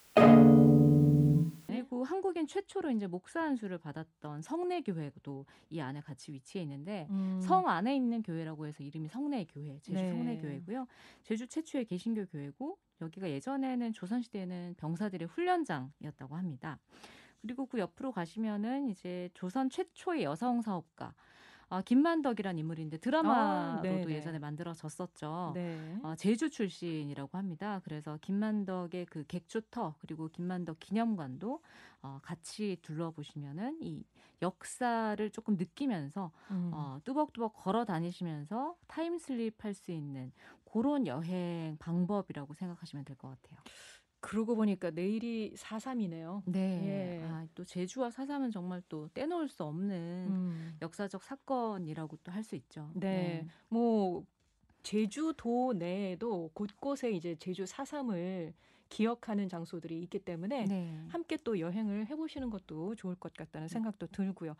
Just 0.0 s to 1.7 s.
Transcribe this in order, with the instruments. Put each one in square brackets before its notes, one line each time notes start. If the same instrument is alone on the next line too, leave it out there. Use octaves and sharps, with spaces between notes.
[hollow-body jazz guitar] E2 D3 D#3 A#3 G#4 D#5